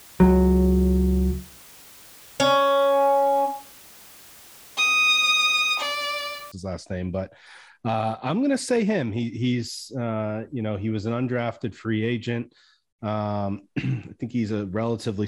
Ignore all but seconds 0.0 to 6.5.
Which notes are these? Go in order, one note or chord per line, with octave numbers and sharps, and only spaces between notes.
C#2 F#3
C#4
D#6
D5